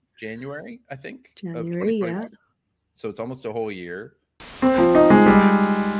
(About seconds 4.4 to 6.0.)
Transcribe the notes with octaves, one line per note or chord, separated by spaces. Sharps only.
C4
F3
D#4
G#3
G3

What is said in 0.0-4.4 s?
January, I think, January, 2021. yeah. So it's almost a whole year.